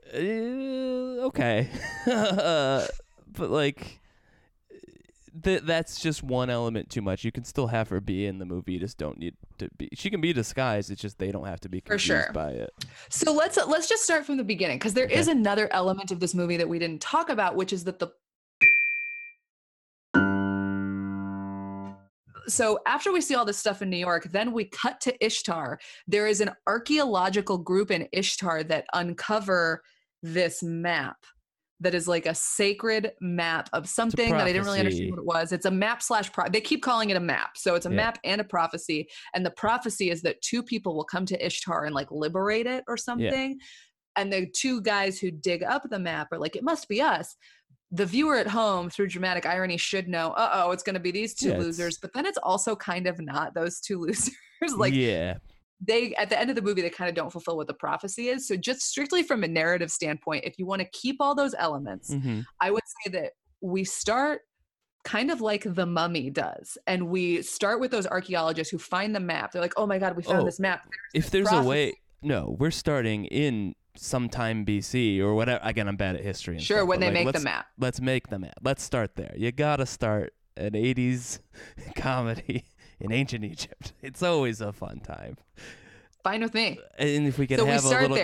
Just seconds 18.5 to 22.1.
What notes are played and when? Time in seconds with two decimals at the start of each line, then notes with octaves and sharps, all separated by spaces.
18.61 A#6 D7 D#7
20.14 G2 F6 F#6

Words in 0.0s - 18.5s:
Uh, okay. but like th- that's just one element too much. You can still have her be in the movie, you just don't need to be she can be disguised, it's just they don't have to be confused sure. by it. So let's let's just start from the beginning because there is Okay. another element of this movie that we didn't talk about, which is that the